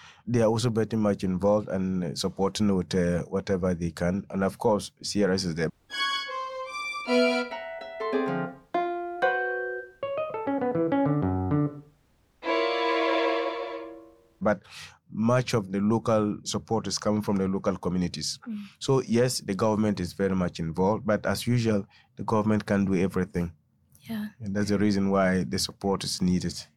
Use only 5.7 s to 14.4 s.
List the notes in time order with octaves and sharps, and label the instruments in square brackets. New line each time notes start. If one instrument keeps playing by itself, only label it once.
[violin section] C#6 F#6 G#6
C5
D6
B3 B4 E5 F6 D7
[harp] E5 F#5 A#5
E5
A4 C6
C4 G#4 D5
D3 F3
[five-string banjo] F4 [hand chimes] F5
[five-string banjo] F#4 B4 C5 [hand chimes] G6
[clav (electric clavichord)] C#5
D#5
A4
C#4
B3
E3
C#4
D3
F#2
D3
[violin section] E4 F4 A#4 C#5 D5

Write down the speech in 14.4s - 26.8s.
But much of the local support is coming from the local communities. Mm. So yes, the government is very much involved, but as usual, the government can do everything, Yeah, and that's the reason why the support is needed.